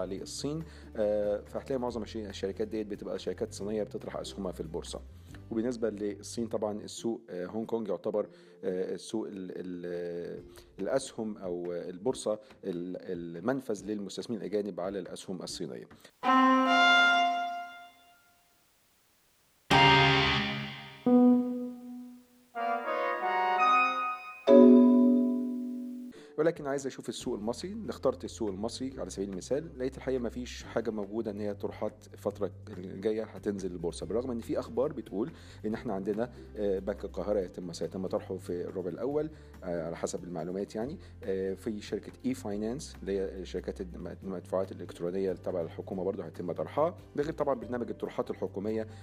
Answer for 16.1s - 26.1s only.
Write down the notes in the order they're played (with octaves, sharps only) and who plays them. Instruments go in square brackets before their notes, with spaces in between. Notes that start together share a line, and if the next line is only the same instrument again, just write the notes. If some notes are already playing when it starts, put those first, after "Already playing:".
[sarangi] C4
F5
[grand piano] C#3 A#5 [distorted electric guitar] G#3 F5 [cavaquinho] G4
[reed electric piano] B3
[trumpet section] A#3 B3 D5 F5
D#4 F4 B4 C#5 D#5
G3 G#3 F#4 F#5 A#5
C4 F#5 D#6
[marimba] B3 D4 F#4 G#4 C#5 E5